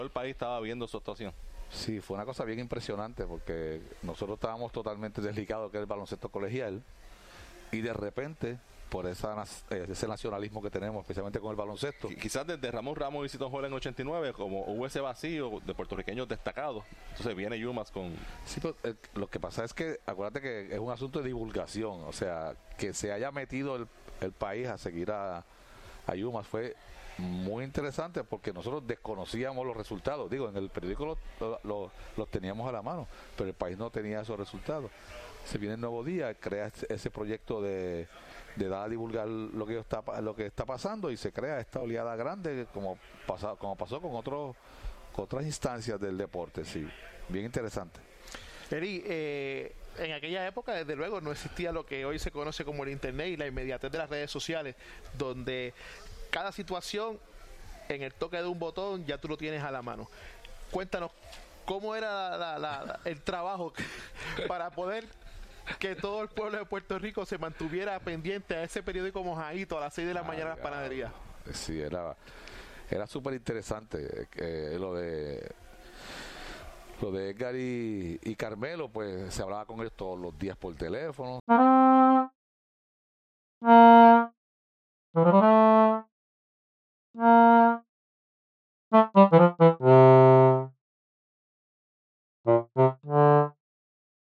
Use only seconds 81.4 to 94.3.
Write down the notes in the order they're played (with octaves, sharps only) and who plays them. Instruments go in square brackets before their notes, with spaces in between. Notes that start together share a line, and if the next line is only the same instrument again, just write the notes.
[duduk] A#3
C4
A#3
E3
F3
G3
A3
A#3
A3
G3
E3
F3
E3
C3
A#2
C3
D3